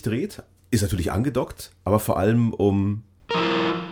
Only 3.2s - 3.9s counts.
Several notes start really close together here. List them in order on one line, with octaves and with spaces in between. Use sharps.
A#4 F3 E4 F4